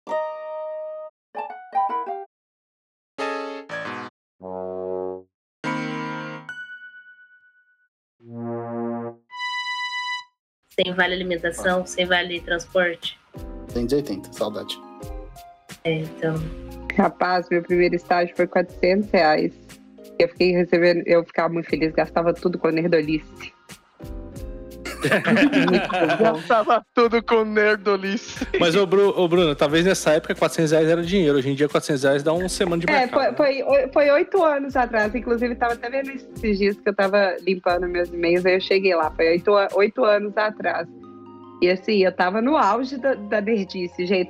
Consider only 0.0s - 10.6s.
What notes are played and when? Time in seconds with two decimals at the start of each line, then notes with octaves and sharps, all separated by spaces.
0.07 D#5 A#5 D6
1.35 D5 G#5 A5
1.50 F#5
1.72 D#5 G5 B5
1.89 E4 A#4 F#5 B5
2.06 G4 F5
3.18 C#4 G#4 A4 D#5 G#5 A5
3.69 A1 D5 G#6
3.85 G#2 B2
4.41 F#2
5.64 D#3 A#3 C4 B5 C#7
6.49 F#6
8.22 A#2
9.32 B5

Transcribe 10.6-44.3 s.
sem vale alimentação, sem vale transporte. 180, saudade. É, então. Rapaz, meu primeiro estágio foi 400 reais. Eu fiquei recebendo, eu ficava muito feliz, gastava tudo com nerdolice. Gastava tudo com nerdolice. Mas, ô, Bru, ô, Bruno, talvez nessa época 400 reais era dinheiro. Hoje em dia 400 reais dá uma semana de É, mercado. foi, foi, foi oito anos atrás. Inclusive, tava até vendo esses dias que eu tava limpando meus e-mails, aí eu cheguei lá. Foi oito anos atrás. E assim, eu tava no auge da, da nerdice, gente.